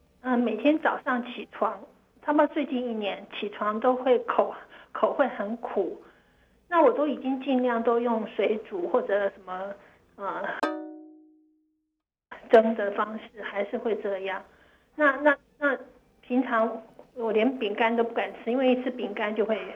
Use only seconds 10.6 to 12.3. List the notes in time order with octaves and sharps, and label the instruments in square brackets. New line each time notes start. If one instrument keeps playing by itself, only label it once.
[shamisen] D#4 F#4 D5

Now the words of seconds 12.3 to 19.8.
蒸的方式，还是会这样。那那那平常。我连饼干都不敢吃，因为一吃饼干就会